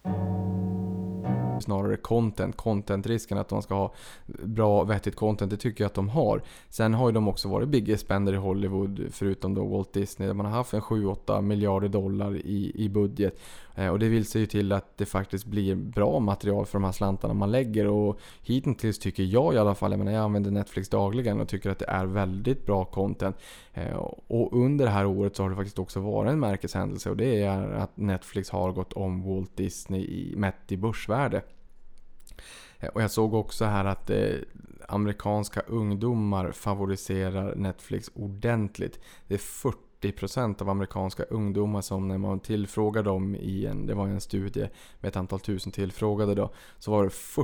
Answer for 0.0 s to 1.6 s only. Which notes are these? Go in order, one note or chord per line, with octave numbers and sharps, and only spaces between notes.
A1 G2 F#3
B1 B2 G3 D4 F#4